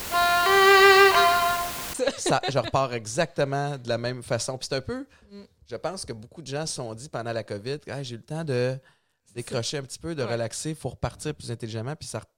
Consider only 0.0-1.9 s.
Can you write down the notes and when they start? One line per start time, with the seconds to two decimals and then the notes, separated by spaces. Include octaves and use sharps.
0.12 F4
0.46 G4
1.13 F4